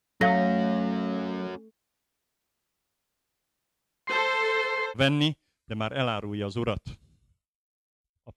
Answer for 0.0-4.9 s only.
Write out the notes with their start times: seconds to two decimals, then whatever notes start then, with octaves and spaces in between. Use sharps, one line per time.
0.21 F#3 A3 C#4 F#4 F5 A#6
4.07 A4 C5 C6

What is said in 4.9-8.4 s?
venni, de már elárulja az urat. A